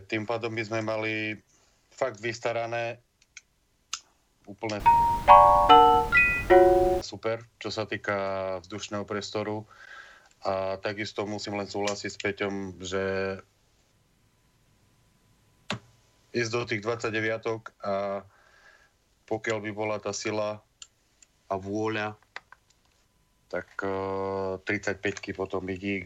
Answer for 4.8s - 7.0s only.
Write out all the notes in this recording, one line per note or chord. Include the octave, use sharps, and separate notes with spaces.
A#5
D5 F#5 G#5 A#5 B5 C#6
D4 A#4 F#5 A5 E6 F#7
F6 B6 D#7
F4 F#4 C#5 F#5